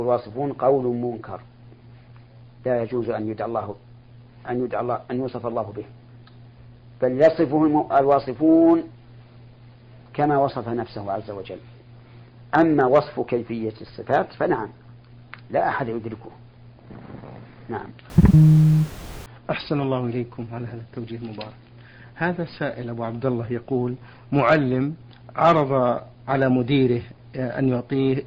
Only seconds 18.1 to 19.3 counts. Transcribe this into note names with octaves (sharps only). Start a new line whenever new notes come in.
F3
G2
G3
D#3